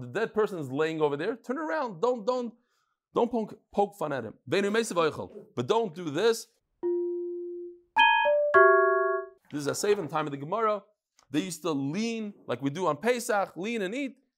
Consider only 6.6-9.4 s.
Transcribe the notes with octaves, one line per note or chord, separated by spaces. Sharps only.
F4
A5 A#5 G#6 D#7 G7
D5
F#4 G4 E5 C#6 F6 G#6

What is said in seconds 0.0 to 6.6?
The dead person is laying over there. Turn around. Don't don't don't poke, poke fun at him. But don't do this.